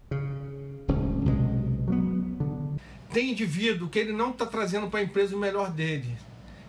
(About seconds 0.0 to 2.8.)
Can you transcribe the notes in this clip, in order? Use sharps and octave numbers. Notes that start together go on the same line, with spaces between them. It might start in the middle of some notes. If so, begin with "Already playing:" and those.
C#3
D1 C#2 C#4
B1 C3 E3 G#3
F#3 A#3 B3
D3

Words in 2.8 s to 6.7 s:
Tem indivíduo que ele não está trazendo para a empresa o melhor dele.